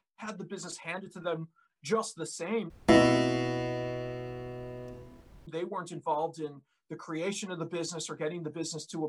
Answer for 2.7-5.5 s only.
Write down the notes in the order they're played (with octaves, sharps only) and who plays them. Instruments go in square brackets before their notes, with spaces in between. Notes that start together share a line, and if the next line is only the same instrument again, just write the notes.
[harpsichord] B2 [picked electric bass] A3 C4 [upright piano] E4